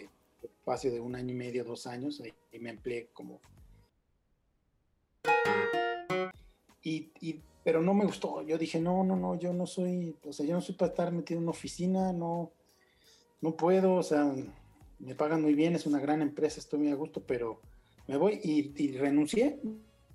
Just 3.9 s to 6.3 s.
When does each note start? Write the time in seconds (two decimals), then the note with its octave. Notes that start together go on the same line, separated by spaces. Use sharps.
5.25 A#4 B4 G#5
5.45 G#2 G3 G#4
5.73 F4
6.10 F#3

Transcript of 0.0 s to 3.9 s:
Eh, espacio de un año y medio, dos años, ahí me empleé como...